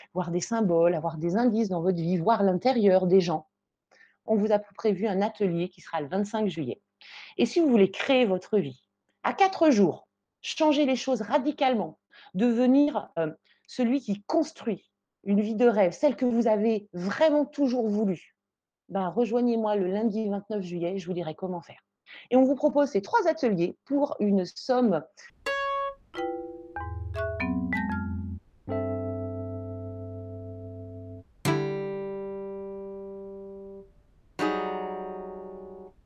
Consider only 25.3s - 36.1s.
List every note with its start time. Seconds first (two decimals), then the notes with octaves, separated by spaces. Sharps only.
25.46 C#5
26.14 E4 F4 B4 G5
26.76 E2 G#2
27.14 G#4 E5 C#6 F#6
27.40 F#3 B3 C4
27.73 G#3 A5 G6 A#6
27.90 F2 F6
28.68 G2 C4 A4 E5
31.45 D3 G3 E4
34.39 F#3 G3 D#4 G#4